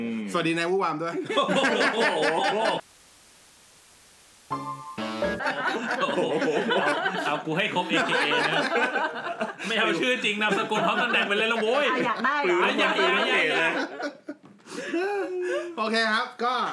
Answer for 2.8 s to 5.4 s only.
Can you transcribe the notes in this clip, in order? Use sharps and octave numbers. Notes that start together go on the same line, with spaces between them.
C#3 C#4 A5 C6 D6
A2 A3 D#4 C#5
C#2 F3 F#3 G#3 A#4 D5 G#6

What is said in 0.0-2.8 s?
สวัสดีนายวู่วามด้วยโอ้โห